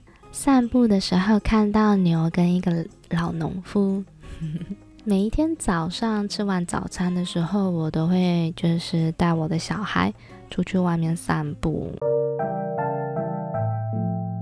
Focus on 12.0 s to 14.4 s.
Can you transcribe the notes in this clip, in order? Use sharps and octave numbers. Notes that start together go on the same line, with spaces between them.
C#3 A#4 D5
E3 G3 E5 G5
C#3 F5 A5
E3 G3 E5 G5
A2 E5 G5
F3 A3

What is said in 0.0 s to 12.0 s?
散步的时候看到牛跟一个老农夫。每一天早上吃完早餐的时候，我都会就是带我的小孩出去外面散步。